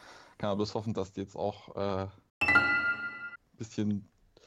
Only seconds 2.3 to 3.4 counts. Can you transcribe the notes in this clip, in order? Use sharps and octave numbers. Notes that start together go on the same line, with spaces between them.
E7
B6
F6